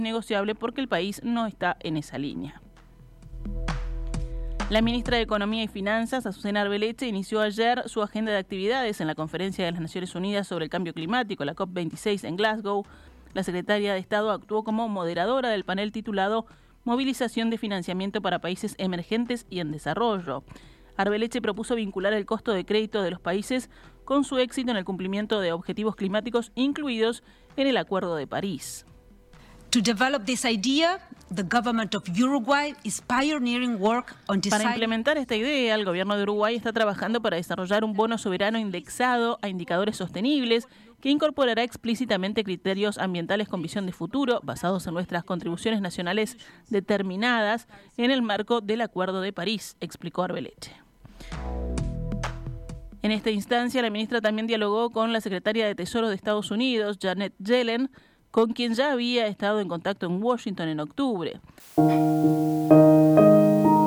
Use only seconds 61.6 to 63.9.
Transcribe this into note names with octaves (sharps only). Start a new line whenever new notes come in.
D#3 F5
D#3
D#3 D#5
G#3 D#5
D#4 A#5